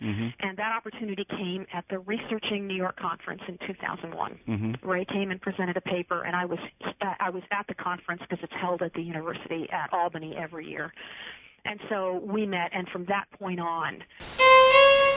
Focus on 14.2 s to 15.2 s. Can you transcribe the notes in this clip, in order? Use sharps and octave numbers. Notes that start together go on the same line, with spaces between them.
C5
C#5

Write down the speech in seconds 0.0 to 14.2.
Mm-hmm. And that opportunity came at the Researching New York conference in 2001. Mm-hmm. Ray came and presented a paper, and I was uh, I was at the conference because it's held at the university at Albany every year. And so we met, and from that point on,